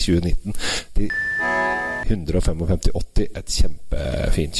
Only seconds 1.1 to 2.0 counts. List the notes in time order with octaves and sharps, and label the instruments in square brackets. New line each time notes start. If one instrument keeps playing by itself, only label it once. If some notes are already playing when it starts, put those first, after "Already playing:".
Already playing: [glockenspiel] A6
[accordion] F#3 B3 E4 G#4
B2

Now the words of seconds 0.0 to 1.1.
2019 til